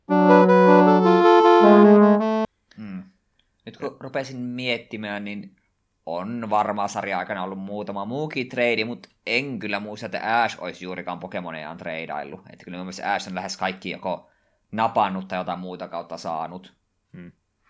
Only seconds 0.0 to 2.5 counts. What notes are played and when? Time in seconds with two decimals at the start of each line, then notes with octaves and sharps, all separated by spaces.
0.09 F#3 D4
0.29 B4
0.48 B4
0.67 D4
0.86 A4
1.05 F4
1.24 A4
1.43 F4
1.62 G#3 A3
1.82 A3
2.01 A3
2.19 A3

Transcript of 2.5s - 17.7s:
Hmm. Nyt kun rupesin miettimään, niin on varmaan sarja aikana ollut muutama muukin trade, mutta en kyllä muista, että Ash olisi juurikaan Pokemonejaan treidaillut. Että kyllä mielestä Ash on lähes kaikki joko napannut tai jotain muuta kautta saanut.